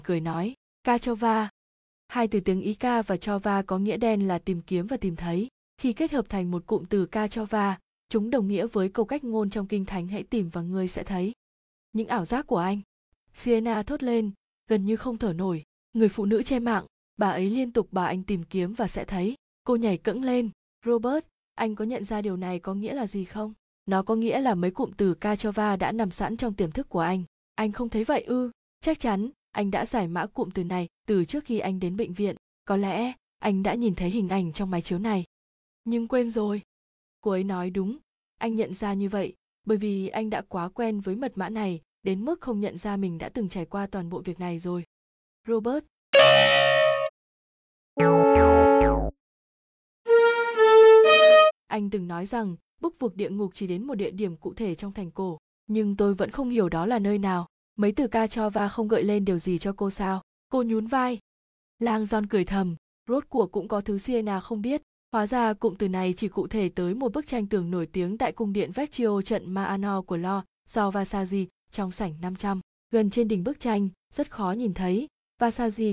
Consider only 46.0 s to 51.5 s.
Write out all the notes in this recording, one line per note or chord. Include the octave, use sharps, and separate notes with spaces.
C#5 D#5
E3 C#4 A4
D#2
G#1
A#4
A4
D#5